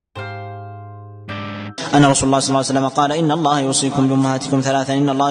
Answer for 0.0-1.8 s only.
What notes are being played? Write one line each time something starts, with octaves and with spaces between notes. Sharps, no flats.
G#2 G4 C5 F5
G#2 D4 D5 E6 G6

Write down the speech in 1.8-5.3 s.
أن رسول الله صلى الله عليه وسلم قال إن الله يوصيكم بأمهاتكم ثلاثا إن الله